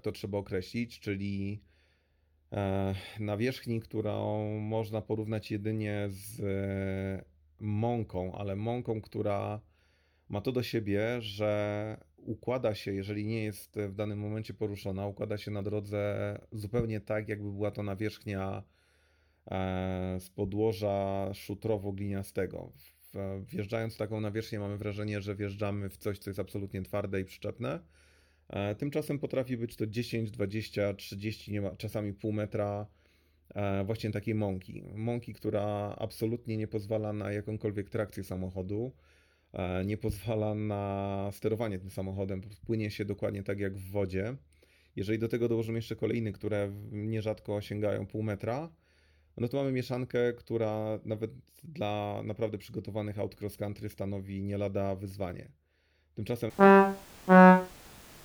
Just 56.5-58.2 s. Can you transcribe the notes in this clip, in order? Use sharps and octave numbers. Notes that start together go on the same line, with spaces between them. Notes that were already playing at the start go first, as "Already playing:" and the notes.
G3
F#3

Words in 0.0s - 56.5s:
to trzeba określić, czyli e, nawierzchni, którą można porównać jedynie z e, mąką, ale mąką, która ma to do siebie, że układa się, jeżeli nie jest w danym momencie poruszona, układa się na drodze zupełnie tak, jakby była to nawierzchnia e, z podłoża szutrowo-gliniastego. Wjeżdżając taką nawierzchnię mamy wrażenie, że wjeżdżamy w coś, co jest absolutnie twarde i przyczepne. E, Tymczasem potrafi być to 10, 20, 30, nie ma, czasami pół metra e, właśnie takiej mąki. Mąki, która absolutnie nie pozwala na jakąkolwiek trakcję samochodu, e, nie pozwala na sterowanie tym samochodem. Płynie się dokładnie tak jak w wodzie. Jeżeli do tego dołożymy jeszcze kolejny, które nierzadko sięgają pół metra, no to mamy mieszankę, która nawet dla naprawdę przygotowanych aut cross country stanowi nie lada wyzwanie. Tymczasem